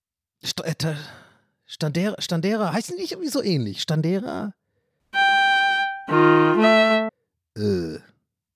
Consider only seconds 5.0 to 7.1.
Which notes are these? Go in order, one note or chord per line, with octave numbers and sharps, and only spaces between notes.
G5
D#3 F4
A3 E5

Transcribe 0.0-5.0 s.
St äh, Standera, Standera, heißt die nicht irgendwie so ähnlich? Standera?